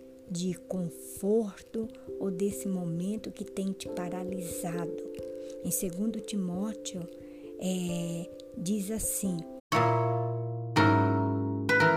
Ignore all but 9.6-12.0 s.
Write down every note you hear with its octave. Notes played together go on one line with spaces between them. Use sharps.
A#2 A#3 E4 C#5
G#2 F#3 C#4 E4 A#4
B4
E3 A#4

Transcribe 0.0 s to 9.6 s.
de conforto ou desse momento que tem te paralisado. Em 2 Timóteo é, diz assim: